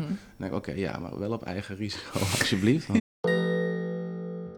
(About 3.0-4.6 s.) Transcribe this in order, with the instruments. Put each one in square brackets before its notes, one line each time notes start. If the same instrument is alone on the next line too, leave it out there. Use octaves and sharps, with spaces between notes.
[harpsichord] A1 A#5 [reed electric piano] F3 A4 B4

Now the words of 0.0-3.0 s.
Mhm. Dan denk ik, oké, ja, maar wel op eigen risico, alsjeblieft.